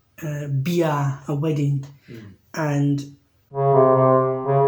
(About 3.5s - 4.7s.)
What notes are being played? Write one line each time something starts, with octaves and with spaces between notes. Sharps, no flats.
C#3
C3
C3
C#3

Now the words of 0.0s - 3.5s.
uh, bia, a wedding, and